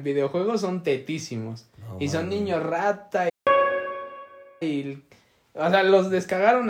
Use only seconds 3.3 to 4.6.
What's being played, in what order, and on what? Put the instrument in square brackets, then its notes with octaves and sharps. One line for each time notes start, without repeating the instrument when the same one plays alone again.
[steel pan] C#5